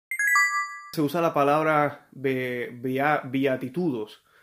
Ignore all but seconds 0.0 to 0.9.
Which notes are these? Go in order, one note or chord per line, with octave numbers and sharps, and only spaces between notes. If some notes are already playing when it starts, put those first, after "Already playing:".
C7
G#6
B6
D6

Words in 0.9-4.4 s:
se usa la palabra beatitudos